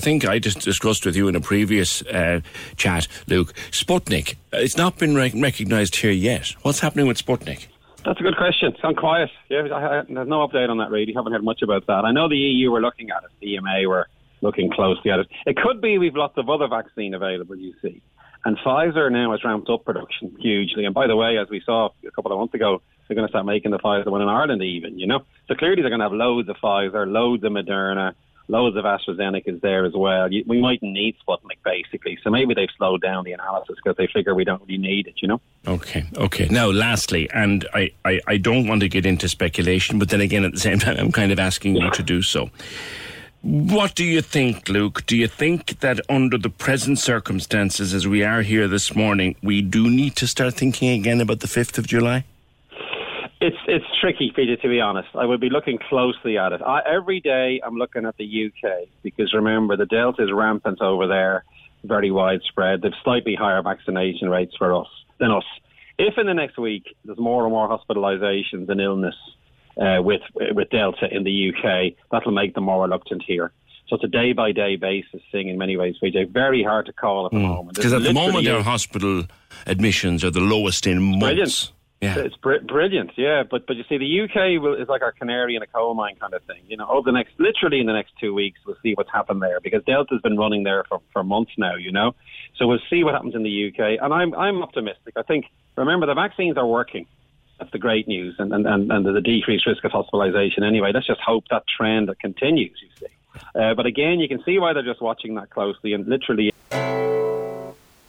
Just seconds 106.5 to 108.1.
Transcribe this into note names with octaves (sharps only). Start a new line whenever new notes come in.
C3 F#3 E4 A4